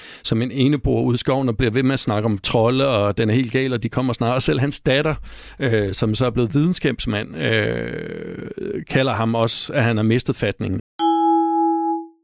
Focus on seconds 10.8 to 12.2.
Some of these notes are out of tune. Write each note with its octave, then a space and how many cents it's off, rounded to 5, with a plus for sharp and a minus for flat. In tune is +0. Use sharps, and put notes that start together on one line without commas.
E4 +0 G#5 +0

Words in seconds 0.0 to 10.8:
som en enebor ude i skoven, og bliver ved med at snakke om trolde, og den er helt gal, og de kommer snart. Og selv hans datter, øh, som så er blevet videnskabsmand, øh, kalder ham også, at han har mistet fatningen.